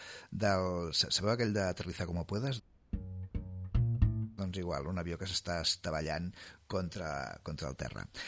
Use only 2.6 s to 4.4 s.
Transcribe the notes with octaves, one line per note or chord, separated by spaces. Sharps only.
F#2
F#2
A#2
A2